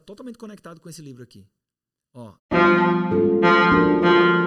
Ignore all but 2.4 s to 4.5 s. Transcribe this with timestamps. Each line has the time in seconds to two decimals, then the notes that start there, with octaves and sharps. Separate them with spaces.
2.52 F3 G3 B3 D4 F4
3.11 G#3 C#4 F4 A4
3.42 F3
3.72 A#3 D4 F#4 A#4
4.03 F3